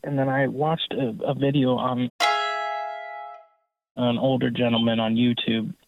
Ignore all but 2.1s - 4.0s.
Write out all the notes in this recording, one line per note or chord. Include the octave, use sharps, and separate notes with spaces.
G#4 E5 F5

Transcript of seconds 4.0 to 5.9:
an older gentleman on YouTube